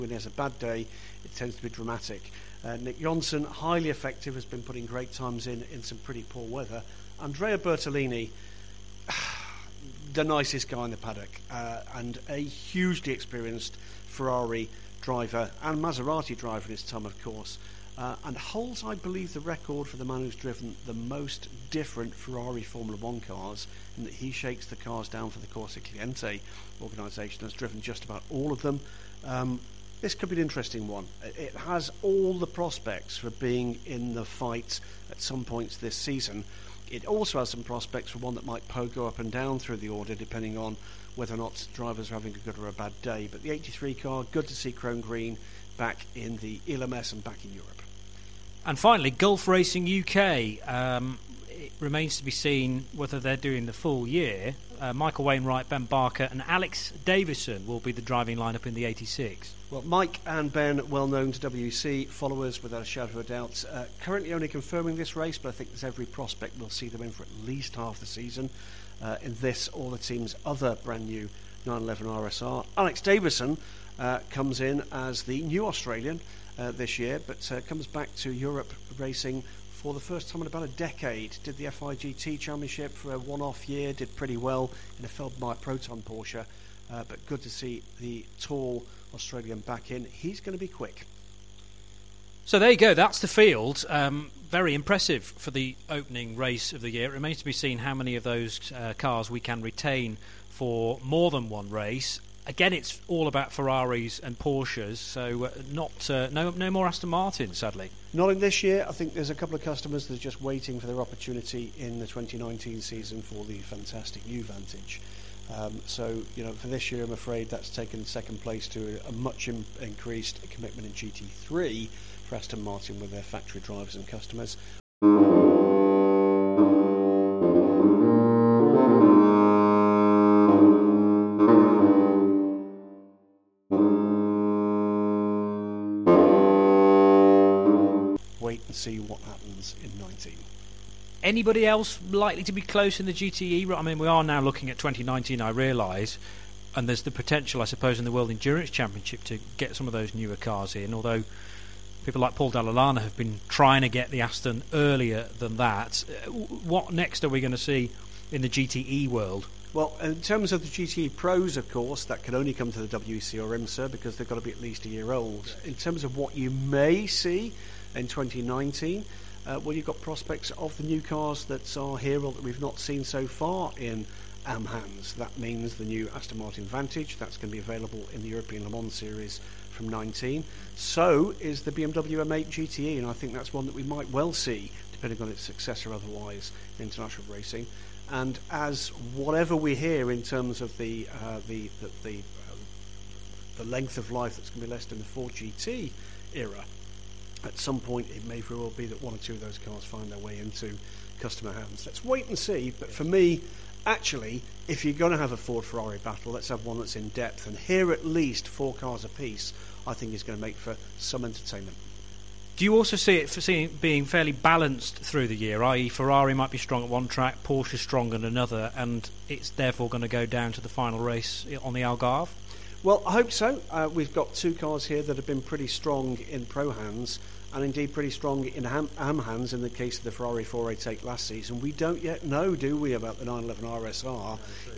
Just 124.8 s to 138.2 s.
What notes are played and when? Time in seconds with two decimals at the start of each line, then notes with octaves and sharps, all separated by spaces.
125.02 G#2
125.16 G2
125.30 F2
125.44 G2
126.56 G#2
126.62 G2
127.41 F2
127.54 F2
127.61 G2
127.80 G#2
128.00 A#2
128.60 D3
128.73 C3
128.87 A#2
129.00 G#2
130.48 G2
130.59 G#2
131.38 G#2
131.47 A#2
131.55 G#2
131.79 G2
133.71 G2
133.77 G#2
136.06 F2
136.15 G2
137.64 G#2
137.75 G2